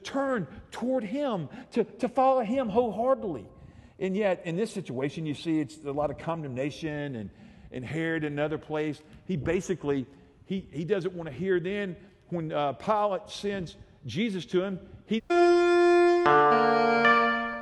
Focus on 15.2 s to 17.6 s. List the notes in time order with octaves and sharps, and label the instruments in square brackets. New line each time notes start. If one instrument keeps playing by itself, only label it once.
[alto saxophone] F4
[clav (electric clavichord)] D3
[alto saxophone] A#3
[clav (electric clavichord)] D5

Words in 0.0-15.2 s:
turn toward Him, to, to follow Him wholeheartedly. And yet, in this situation, you see it's a lot of condemnation and, and Herod in another place. He basically, he, he doesn't want to hear then when uh, Pilate sends Jesus to him, he